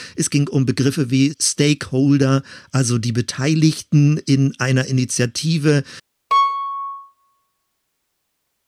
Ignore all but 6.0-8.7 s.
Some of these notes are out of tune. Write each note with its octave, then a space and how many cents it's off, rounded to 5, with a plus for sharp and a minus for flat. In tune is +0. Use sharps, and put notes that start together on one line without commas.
C#6 -5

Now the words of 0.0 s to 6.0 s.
Es ging um Begriffe wie Stakeholder, also die Beteiligten in einer Initiative,